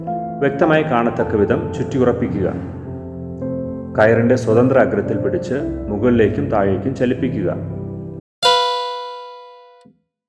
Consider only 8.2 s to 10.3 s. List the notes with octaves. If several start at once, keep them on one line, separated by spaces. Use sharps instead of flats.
B4 F5